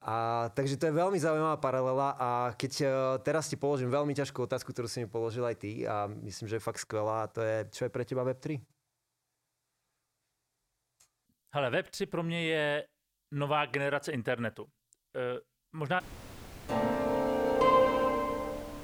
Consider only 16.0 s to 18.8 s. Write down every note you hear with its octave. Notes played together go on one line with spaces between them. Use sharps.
A#2 D3 A3 A#3 C4
C5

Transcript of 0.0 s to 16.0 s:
A, takže to je veľmi zaujímavá paralela a keď uh, teraz ti položím veľmi ťažkú otázku, ktorú si mi položil aj ty a myslím, že je fakt skvelá, to je, čo je pre teba Web3? Hele, Web3 pro mě je nová generace internetu. E, možná